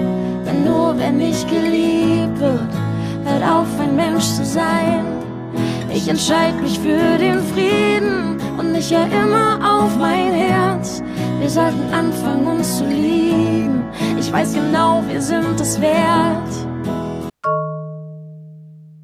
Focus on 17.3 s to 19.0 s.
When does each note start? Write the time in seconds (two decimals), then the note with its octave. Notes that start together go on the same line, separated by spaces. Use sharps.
17.44 D#3 A4 D#5 C#6 F6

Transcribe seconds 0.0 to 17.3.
Denn nur wer nicht geliebt wird, hört auf, ein Mensch zu sein. Ich entscheide mich für den Frieden und ich höre immer auf mein Herz. Wir sollten anfangen, uns zu lieben. Ich weiß genau, wir sind es wert.